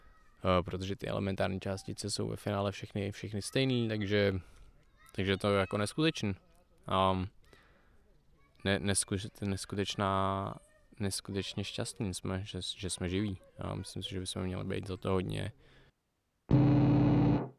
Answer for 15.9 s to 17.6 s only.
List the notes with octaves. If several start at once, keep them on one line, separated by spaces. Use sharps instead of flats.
A1 C3 D4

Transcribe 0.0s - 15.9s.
a, protože ty elementární částice jsou ve finále všechny, všechny stejný, takže, takže to je jako neskutečný. A ne, neskutečná neskutečně šťastní jsme, že, že jsme živí. A myslím si, že bychom měli být za to hodně,